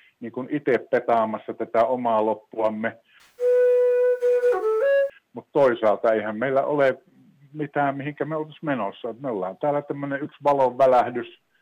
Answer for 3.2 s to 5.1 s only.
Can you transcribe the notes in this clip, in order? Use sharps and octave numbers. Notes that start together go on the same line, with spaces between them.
B4
B4
B4
F#4
A4
C#5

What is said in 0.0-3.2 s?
niin kuin itse petaamassa tätä omaa loppuamme,